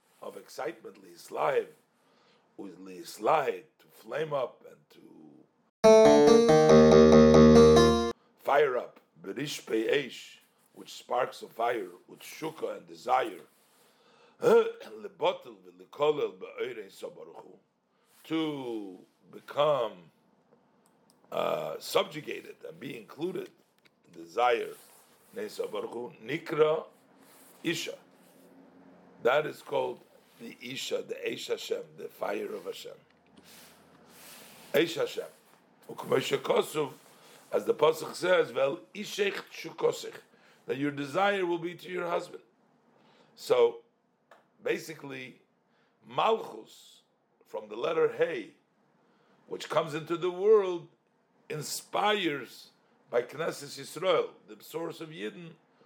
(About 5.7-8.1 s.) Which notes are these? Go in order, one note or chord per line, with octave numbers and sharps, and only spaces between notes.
A3
D3
A#3
D#3
D#2
D#2
D#2
D#2
A#3
F4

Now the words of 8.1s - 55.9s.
fire up, Berish Eish, which sparks of fire, with Shuka and desire, to become uh, subjugated and be included in desire, Nikra Isha. That is called the Isha, the Eish Hashem, the fire of Hashem. Eish Hashem. As the Pasuk says, Vel Ishech Shukosech, that your desire will be to your husband. So, basically, Malchus, from the letter Hey, which comes into the world, inspires by Knesset Yisrael, the source of Yidden,